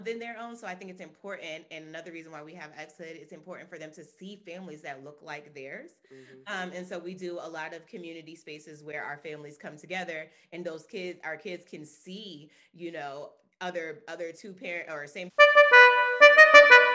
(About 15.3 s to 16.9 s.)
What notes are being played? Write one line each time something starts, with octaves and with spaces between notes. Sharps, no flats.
D5
D5
B4
D5
D#5
D5
B4